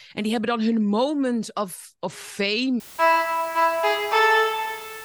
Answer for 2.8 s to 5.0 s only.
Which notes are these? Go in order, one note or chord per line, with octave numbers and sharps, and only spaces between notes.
E4
E4
G#4
A4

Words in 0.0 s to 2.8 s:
En die hebben dan hun moment of, of fame.